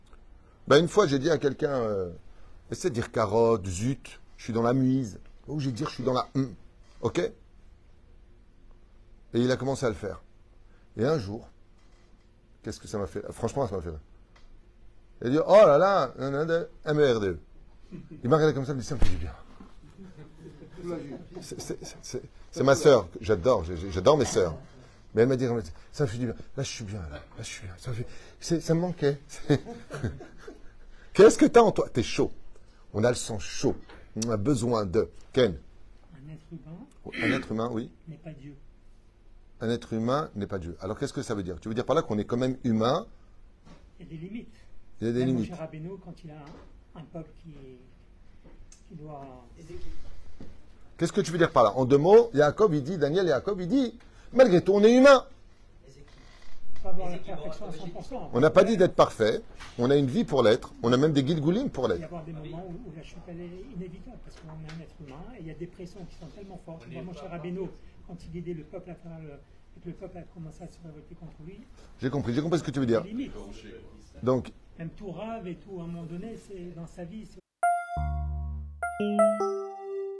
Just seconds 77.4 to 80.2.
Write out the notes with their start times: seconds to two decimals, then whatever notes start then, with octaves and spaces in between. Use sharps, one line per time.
77.63 F5
77.97 D2
78.83 F5
79.00 G#3
79.19 E5
79.40 G4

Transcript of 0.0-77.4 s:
Ben une fois j'ai dit à quelqu'un, euh, essaie de dire carotte, zut, je suis dans la muise. Ou j'ai dit je suis dans la hum, ok? Et il a commencé à le faire. Et un jour, qu'est-ce que ça m'a fait? Franchement, ça m'a fait rire. Il a dit, oh là là, nanana, MERDE. Il m'a regardé comme ça, il me dit, ça me fait du bien. C'est- ma sœur, que j'adore, j'adore mes sœurs. Mais elle m'a dit, ça me fait du bien. Là, je suis bien, là, là je suis bien. Ça me, fait- ça me manquait. Qu'est-ce que t'as en toi? T'es chaud. On a le sang chaud. On a besoin de. Ken, Un être humain un être humain, oui. n'est pas Dieu. Un être humain n'est pas Dieu. Alors qu'est-ce que ça veut dire? Tu veux dire par là qu'on est quand même humain, Il y a des limites. il y a des Même limites. Rabbeinu, quand il a un, un peuple qui, qui doit. Qu'est-ce que tu veux dire par là? En deux mots, Jacob, il dit, Daniel Jacob, il dit, malgré tout, on est humain. pas avoir la perfection à 100%. On n'a pas dit d'être parfait. On a une vie pour l'être. On a même des guides goulim pour Il va y l'être. avoir des moments où, où la chute elle est inévitable parce qu'on est un être humain et il y a des pressions qui sont tellement fortes. Moi, mon cher Abeno, quand il aidait le peuple à faire le, et que le peuple a commencé à se révolter contre lui, J'ai compris. J'ai compris ce que tu veux dire. limite. Donc, Même tout rave et tout, à un moment donné, c'est dans sa vie, c'est